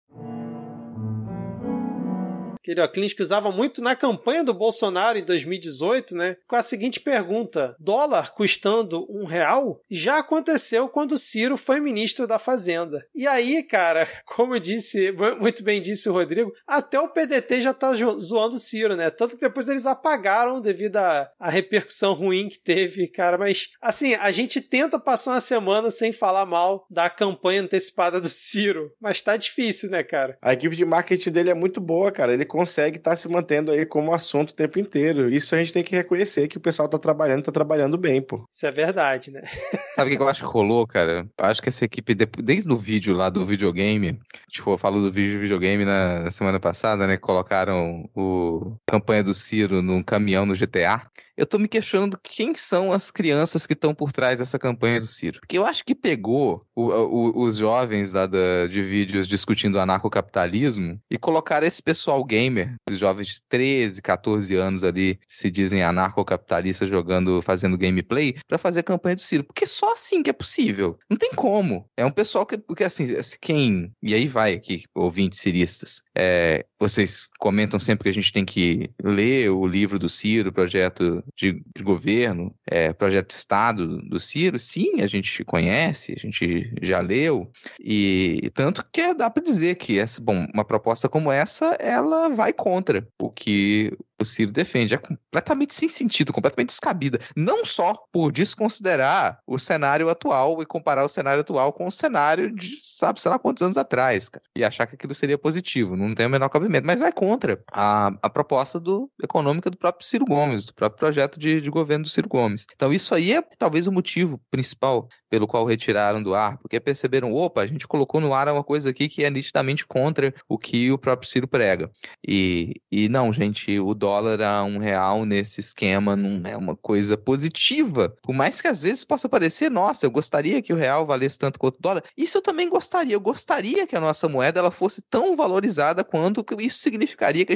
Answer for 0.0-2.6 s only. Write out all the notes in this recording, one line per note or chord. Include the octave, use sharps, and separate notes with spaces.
A#2 D3 E3 A#3
A2
A#1 F#2 A#2 G3
D#2 F#3 A3 B3 C#4
E3 F#3 G3 A#3 B3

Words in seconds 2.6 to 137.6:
Aquele óculos que usava muito na campanha do Bolsonaro em 2018, né? Com a seguinte pergunta: dólar custando um real? Já aconteceu quando o Ciro foi ministro da Fazenda. E cara, como disse, muito bem disse o Rodrigo, até o PDT já tá zoando o Ciro, né? Tanto que depois eles apagaram devido à, à repercussão ruim que teve, cara. Mas, assim, a gente tenta passar uma semana sem falar mal da campanha antecipada do Ciro. Mas tá difícil, né, cara? A equipe de marketing dele é muito boa, cara. Ele consegue estar se mantendo aí como assunto o tempo inteiro. Isso a gente tem que reconhecer que o pessoal tá trabalhando, tá trabalhando bem, pô. Isso é verdade, né? Sabe o que eu acho que rolou, cara? Acho que essa equipe, desde o vídeo lá do videogame, tipo, eu falo do vídeo do videogame na, na semana passada, né? Colocaram o campanha do Ciro num caminhão no GTA. Eu tô me questionando quem são as crianças que estão por trás dessa campanha do Ciro. Porque eu acho que pegou o- o- os jovens da- de vídeos discutindo anarcocapitalismo e colocaram esse pessoal gamer, os jovens de 13, 14 anos ali, se dizem anarcocapitalistas jogando, fazendo gameplay, pra fazer a campanha do Ciro. Porque só assim que é possível. Não tem como. É um pessoal que, porque assim, quem, e aí vai aqui, ouvintes ciristas, é, vocês comentam sempre que a gente tem que ler o livro do Ciro, projeto de, de governo, é, projeto de Estado do Ciro, sim, a gente conhece, a gente já leu, e tanto que dá para dizer que essa, bom, uma proposta como essa, ela vai contra o que o Ciro defende. É completamente sem sentido, completamente descabida. Não só por desconsiderar o cenário atual e comparar o cenário atual com o cenário de, sabe, sei lá quantos anos atrás, cara, e achar que aquilo seria positivo. Não tem o menor cabimento. Mas vai contra a, a proposta do, econômica do próprio Ciro Gomes, do próprio projeto de, de governo do Ciro Gomes. Então, isso aí é talvez o motivo principal pelo qual retiraram do ar, porque perceberam, opa, a gente colocou no ar uma coisa aqui que é nitidamente contra o que o próprio Ciro prega. E, e não, gente, o dólar a um real nesse esquema não é uma coisa positiva. Por mais que às vezes possa parecer, nossa, eu gostaria que o real valesse tanto quanto o dólar. Isso eu também gostaria. Eu gostaria que a nossa moeda ela fosse tão valorizada quanto isso significaria que a